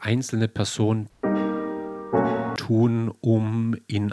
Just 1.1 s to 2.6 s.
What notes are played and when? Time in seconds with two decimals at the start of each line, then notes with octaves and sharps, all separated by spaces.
1.23 G3 A#3 D#4 G4 A#4
2.13 A#2 F#3 A3 C#4 F#4